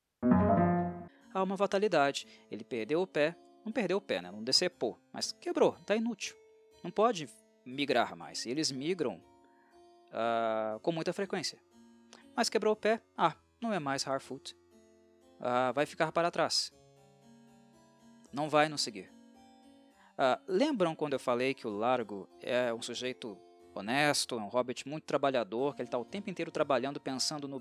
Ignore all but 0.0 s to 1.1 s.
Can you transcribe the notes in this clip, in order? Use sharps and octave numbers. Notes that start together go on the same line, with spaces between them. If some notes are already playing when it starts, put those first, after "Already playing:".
B2
F#2
G#3
G2
F3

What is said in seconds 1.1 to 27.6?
Há uma fatalidade. Ele perdeu o pé, não perdeu o pé, né? não decepou, mas quebrou, está inútil. Não pode migrar mais. Eles migram uh, com muita frequência. Mas quebrou o pé, ah, não é mais Harfoot. Uh, vai ficar para trás. Não vai nos seguir. Uh, lembram quando eu falei que o Largo é um sujeito honesto, é um hobbit muito trabalhador, que ele está o tempo inteiro trabalhando pensando no